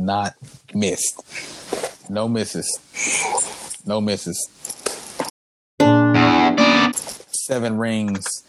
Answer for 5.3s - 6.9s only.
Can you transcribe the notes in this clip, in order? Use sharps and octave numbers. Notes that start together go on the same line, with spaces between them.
A#2 D4 G#4
E2
E4 G4 B4
A#3 B3 C#4 D5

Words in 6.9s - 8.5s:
Seven rings.